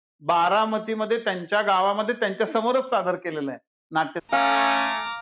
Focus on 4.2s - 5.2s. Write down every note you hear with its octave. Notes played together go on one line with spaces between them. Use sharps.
A3 C#4 F5 G#5 A#5 D6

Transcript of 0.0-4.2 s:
बारामतीमध्ये त्यांच्या गावामध्ये त्यांच्या समोरच सादर केलेलं आहे नाट्य